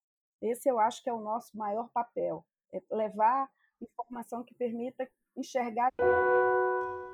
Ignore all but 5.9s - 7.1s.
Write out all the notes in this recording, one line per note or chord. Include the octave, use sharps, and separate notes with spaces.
F#4 B4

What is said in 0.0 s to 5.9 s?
Esse eu acho que é o nosso maior papel, é levar informação que permita enxergar